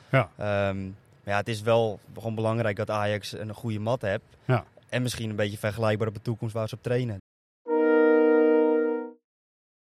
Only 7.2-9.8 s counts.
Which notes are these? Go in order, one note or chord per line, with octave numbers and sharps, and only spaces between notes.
B3 D#4 A#4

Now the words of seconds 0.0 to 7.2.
Ja. Ehm, maar ja, het is wel gewoon belangrijk dat Ajax een goede mat hebt. Ja. En misschien een beetje vergelijkbaar op de toekomst waar ze op trainen.